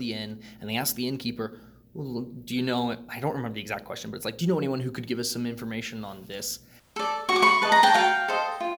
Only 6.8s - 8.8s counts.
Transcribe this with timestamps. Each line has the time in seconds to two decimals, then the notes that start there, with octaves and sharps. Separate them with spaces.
6.96 A4 D5
7.29 F#4 C#6
7.36 D6
7.42 B5 C#6
7.62 B4 D#5 A5
7.72 A#5
7.83 G5 A5
7.94 F#4 F5 G5
8.28 A4 C5 D#5
8.61 F4